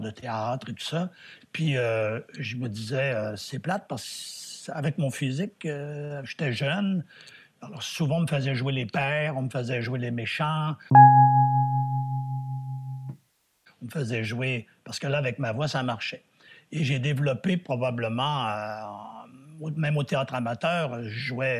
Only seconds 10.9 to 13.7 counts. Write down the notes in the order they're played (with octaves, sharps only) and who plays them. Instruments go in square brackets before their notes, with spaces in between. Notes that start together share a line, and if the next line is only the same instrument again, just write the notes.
[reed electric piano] C3 G#5